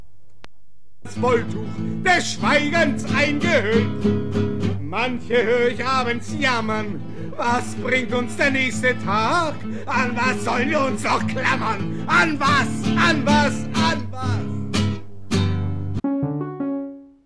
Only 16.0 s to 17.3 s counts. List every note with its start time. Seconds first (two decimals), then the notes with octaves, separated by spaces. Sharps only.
16.04 C#4
16.23 D3
16.41 F#4
16.60 C#4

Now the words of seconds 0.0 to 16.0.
Das Wolltuch des Schweigens eingehüllt. Manche höre ich abends jammern. Was bringt uns der nächste Tag? An was sollen wir uns noch klammern? An was? An was? An was?